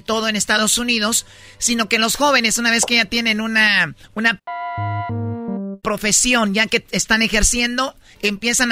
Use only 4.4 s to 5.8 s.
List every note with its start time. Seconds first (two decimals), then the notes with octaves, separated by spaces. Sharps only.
4.47 F5 B5
4.78 G#2
5.09 G#2 A#3
5.48 G3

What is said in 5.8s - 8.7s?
profesión, ya que están ejerciendo, empiezan